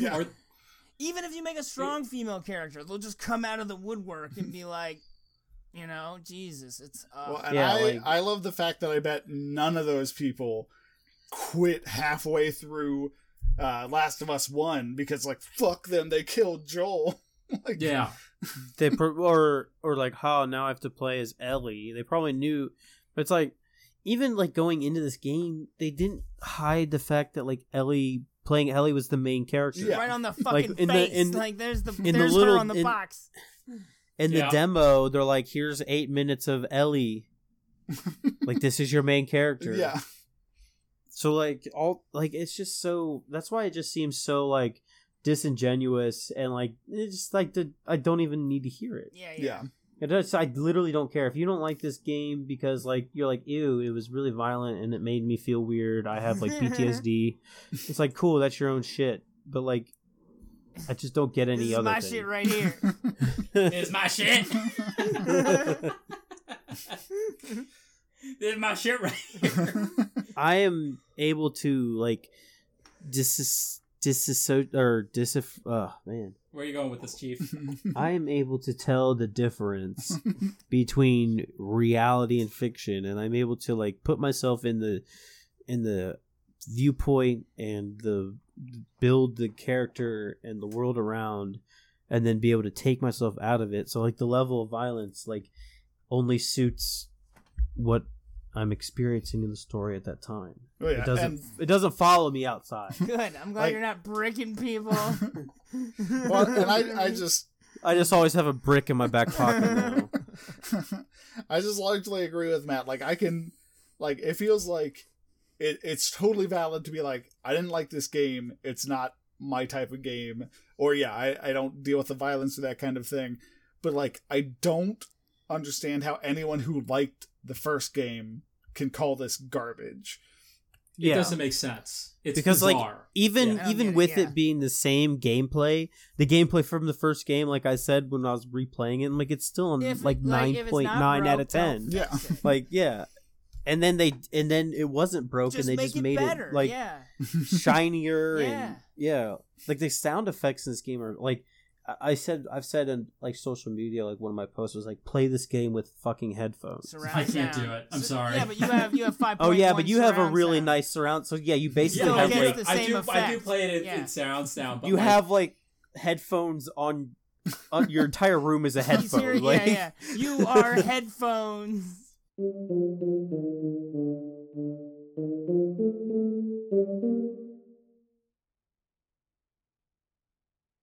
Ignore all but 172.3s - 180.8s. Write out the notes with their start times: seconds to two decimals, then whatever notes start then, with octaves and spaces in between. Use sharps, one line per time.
172.38 G3
172.70 F3
173.01 F3
173.32 D#3
173.62 D#3
173.93 D3
174.55 D3
175.17 D#3
175.48 F3
175.79 A3
176.10 A3
176.72 G3
177.03 A#3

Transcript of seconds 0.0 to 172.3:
Yeah. Even if you make a strong female character, they'll just come out of the woodwork and be like, you know, Jesus, it's uh, Well, and Yeah, I, like- I love the fact that I bet none of those people quit halfway through uh, Last of Us 1 because, like, fuck them, they killed Joel. like, Yeah. they pro- or or like how now I have to play as Ellie. They probably knew, but it's like even like going into this game, they didn't hide the fact that like Ellie playing Ellie was the main character. Yeah. right on the fucking in the- face. in like there's the in the there's little- her on the in- box. In Yeah. the demo, they're like, "Here's eight minutes of Ellie." like this is your main character. Yeah. So like all like it's just so that's why it just seems so like disingenuous and like it's just like the I don't even need to hear it. Yeah, yeah. Yeah. It does. I literally don't care if you don't like this game because like you're like ew, it was really violent and it made me feel weird. I have like PTSD. it's like cool, that's your own shit. But like, I just don't get any This is other my thing. shit right here. It's my shit. This is my shit right here. I am able to like dis disassociate or dis. Oh man, Where are you going with this, Chief? I am able to tell the difference between reality and fiction, and I'm able to like put myself in the in the viewpoint and the build the character and the world around, and then be able to take myself out of it. So like the level of violence like only suits what I'm experiencing in the story at that time. Oh, yeah. It doesn't And, it doesn't follow me outside. Good. I'm glad Like- you're not bricking people. well, and I, I just I just always have a brick in my back pocket now. I just largely agree with Matt. Like I can, like it feels like it, it's totally valid to be like I didn't like this game. It's not my type of game, or yeah, I, I don't deal with the violence or that kind of thing. But like I don't understand how anyone who liked the first game can call this garbage. It Yeah. doesn't make sense. It's because like even Yeah. Even get it, with yeah. it being the same gameplay, the gameplay from the first game, like I said when I was replaying it, I'm like it's still on If- like if nine it's point not nine out of ten. Yeah. Like yeah, and then they and then it wasn't broken. Just they make just it made better. it like yeah. shinier Yeah. and yeah, like the sound effects in this game are like. I I said I've said in like social media like one of my posts was like play this game with fucking headphones. Surround I can't sound. do it. I'm So- sorry. Yeah, but you have you have five. Oh yeah, but you have a really nice surround. So yeah, you basically Still have gets like the I same do. I do play it in, Yeah. in sound sound. But you like, have like headphones on. on your entire room is a headphone. hearing, like, yeah, yeah. You are headphones.